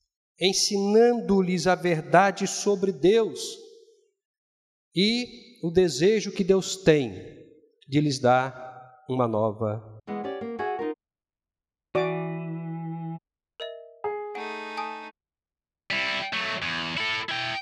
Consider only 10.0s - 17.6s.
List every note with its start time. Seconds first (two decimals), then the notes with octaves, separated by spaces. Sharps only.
10.07 E3 G#3 B3
10.24 C#4 G4 D5
10.41 A#3
10.59 F#4 G#4 E5 F#5 G#5
10.79 D#4 F4 A#4
11.95 E3 F#4 D5 D6
13.60 A#4 D#5 E5
14.04 G#4
14.35 A3 D#4 F#5 G#5
14.77 G#5 A5 D#6
15.91 G3 E4
16.33 F#3 A3
16.62 E2
16.97 E4 A4
17.29 E4 G5